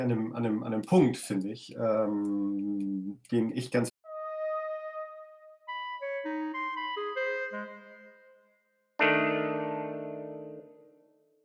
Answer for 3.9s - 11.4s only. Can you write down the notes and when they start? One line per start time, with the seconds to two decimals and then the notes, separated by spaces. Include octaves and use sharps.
4.06 D#5
5.69 B5
6.02 C#5
6.25 D#4
6.54 C6
6.77 B5
6.97 G#4
7.17 C5
7.53 G#3
8.99 D#3 A3 D4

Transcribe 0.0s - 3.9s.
an einem, an einem, an einem Punkt, finde ich, ähm, den ich ganz